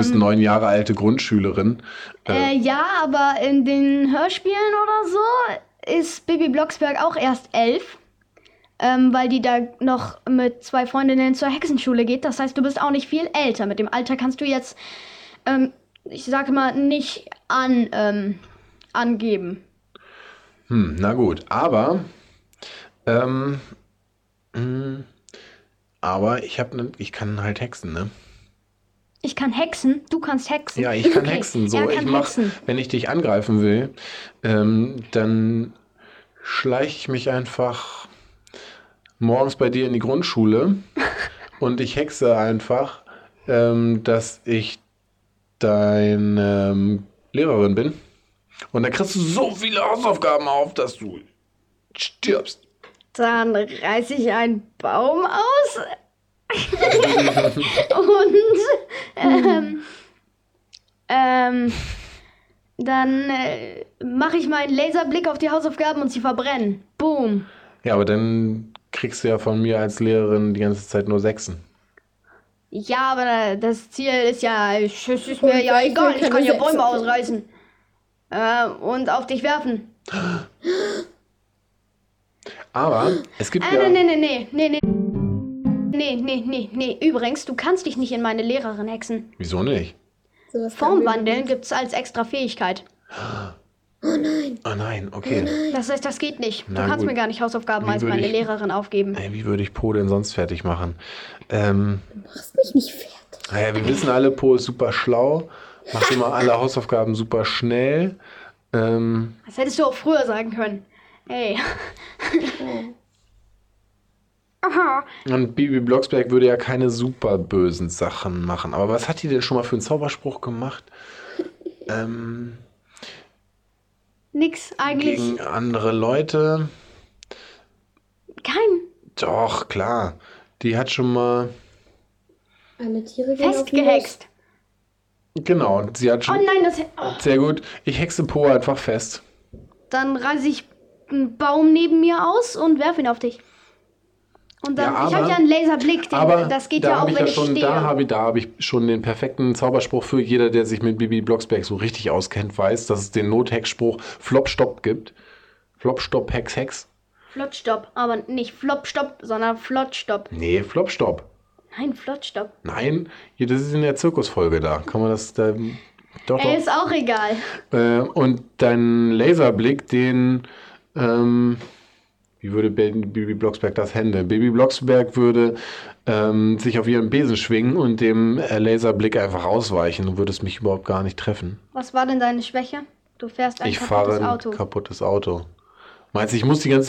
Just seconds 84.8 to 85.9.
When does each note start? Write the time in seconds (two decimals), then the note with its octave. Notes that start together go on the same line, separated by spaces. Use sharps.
84.83 F#3 G3 A3
85.13 G1 G#2 C#3 G3
85.32 C4
85.65 E3 G#3 C4